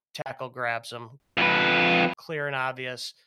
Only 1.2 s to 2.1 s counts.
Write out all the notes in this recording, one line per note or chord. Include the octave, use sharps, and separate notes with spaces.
F2 B4